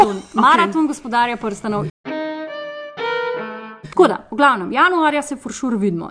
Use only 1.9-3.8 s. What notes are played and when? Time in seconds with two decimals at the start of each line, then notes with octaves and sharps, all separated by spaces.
2.06 D#4
2.50 D5
2.97 A#4 B4
3.37 A3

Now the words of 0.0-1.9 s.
pardon, maraton gospodarja prstanov.